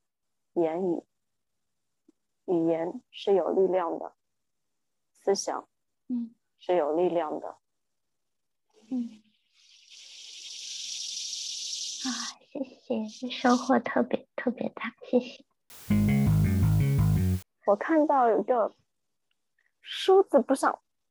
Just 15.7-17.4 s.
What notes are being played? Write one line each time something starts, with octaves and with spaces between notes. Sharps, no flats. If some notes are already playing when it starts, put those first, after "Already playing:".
G#1 G#3
C#3
G#1
F#2
G#1
C#3
G#1
F#2